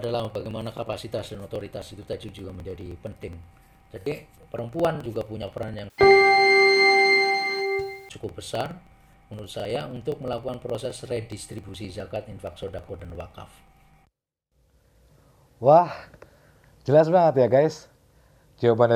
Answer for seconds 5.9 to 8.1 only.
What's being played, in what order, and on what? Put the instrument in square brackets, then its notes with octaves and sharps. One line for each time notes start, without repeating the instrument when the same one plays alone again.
[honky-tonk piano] G4 [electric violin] C7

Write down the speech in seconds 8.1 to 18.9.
cukup besar menurut saya untuk melakukan proses redistribusi zakat, infak, sodako, dan wakaf. Wah, jelas banget ya guys. Jawaban